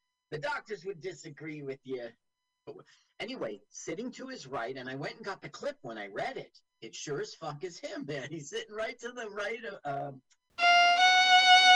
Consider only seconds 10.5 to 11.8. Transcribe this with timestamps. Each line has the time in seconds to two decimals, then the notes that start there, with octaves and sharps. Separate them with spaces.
10.60 F5
11.01 F#5